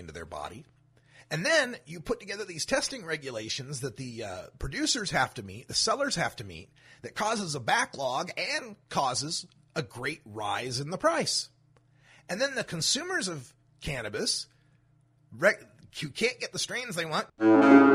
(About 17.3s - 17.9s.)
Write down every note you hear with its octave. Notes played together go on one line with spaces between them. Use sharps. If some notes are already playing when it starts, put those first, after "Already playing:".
A2 E4
C#4
C#3
G#4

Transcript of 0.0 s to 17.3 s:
into their body. And then you put together these testing regulations that the uh, producers have to meet, the sellers have to meet, that causes a backlog and causes a great rise in the price. And then the consumers of cannabis, rec- you can't get the strains they want